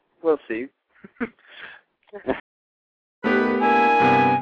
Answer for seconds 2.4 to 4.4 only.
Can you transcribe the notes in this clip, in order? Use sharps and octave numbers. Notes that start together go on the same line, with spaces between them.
D#2 A3 B3 G4 B4
A#3 D4 E4 G#5
G2 C3 B3